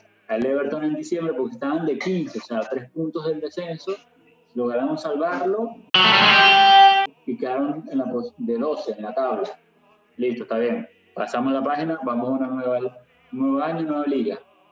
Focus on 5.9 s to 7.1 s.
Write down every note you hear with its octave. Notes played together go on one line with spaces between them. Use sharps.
F#3
A3
G3
G#3
G4